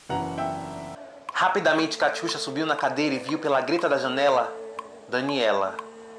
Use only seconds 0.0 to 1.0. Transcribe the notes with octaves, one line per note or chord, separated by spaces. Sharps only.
F#1 F#2 E3 F#5 A#5
E5 G5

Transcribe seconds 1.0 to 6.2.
Rapidamente, Catiuxa subiu na cadeira e viu pela greta da janela Daniela